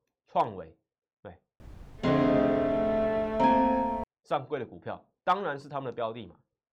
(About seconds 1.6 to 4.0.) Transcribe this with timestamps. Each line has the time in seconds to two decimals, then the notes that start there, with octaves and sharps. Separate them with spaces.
2.03 F1 D3 A3 C4 G#4 D#5
3.40 A#3 C4 G#5 A#5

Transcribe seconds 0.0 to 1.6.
创维，对，